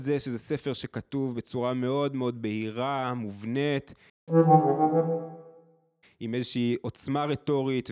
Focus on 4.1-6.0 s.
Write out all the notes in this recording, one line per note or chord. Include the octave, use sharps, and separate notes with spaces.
E3
D#3
C#3
D#3
E3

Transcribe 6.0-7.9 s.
עם איזושהי עוצמה רטורית